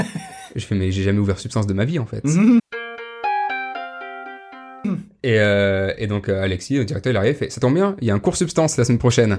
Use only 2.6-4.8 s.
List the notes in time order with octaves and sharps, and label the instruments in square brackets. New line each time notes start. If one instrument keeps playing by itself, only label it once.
[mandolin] A#3
A#3
G4 G#5
C4 G5
C4 F5
G4
G4
C4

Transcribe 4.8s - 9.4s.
Et, euh, et donc, euh, Alexis, le directeur, il arrive, il fait, ça tombe bien, il y a un cours Substance la semaine prochaine.